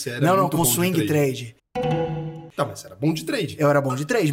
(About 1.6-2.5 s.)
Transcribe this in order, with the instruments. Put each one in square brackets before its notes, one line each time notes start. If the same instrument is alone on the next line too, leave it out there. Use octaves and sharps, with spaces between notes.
[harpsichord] B3
D#3
E3